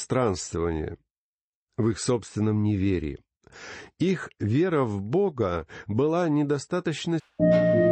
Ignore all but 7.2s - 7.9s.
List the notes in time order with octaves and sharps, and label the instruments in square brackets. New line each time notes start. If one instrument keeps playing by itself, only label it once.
[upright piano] A#1 [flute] D#5
[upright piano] A2 F3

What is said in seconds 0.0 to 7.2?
странствования? В их собственном неверии. Их вера в Бога была недостаточно